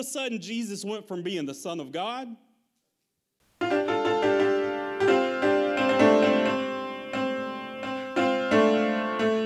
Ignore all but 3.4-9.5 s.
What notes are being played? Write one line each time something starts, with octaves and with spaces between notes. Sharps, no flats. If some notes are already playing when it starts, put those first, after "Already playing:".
F4
D4 G4
F4 A4
F4 A4
D4 G4
D4 G4
G4
C4 F4
D4 G4
C4
C4
A3 D4
C4
C4
C4
C4
C4 F4
A3 D4
A3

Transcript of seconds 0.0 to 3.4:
sudden, Jesus went from being the Son of God